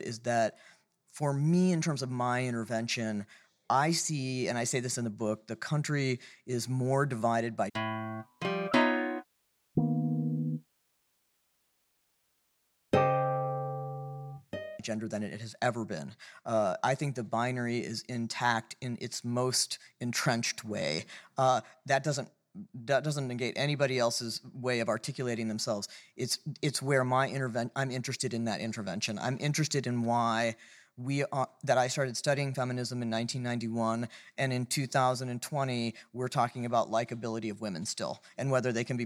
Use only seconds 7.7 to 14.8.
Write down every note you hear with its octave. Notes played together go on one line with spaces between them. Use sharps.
A2
F3 G3
B3 D#4 F4 C#5 E5
D#3 A#3 B3
C#3 A4 C5 D#5 G5 D6
D#5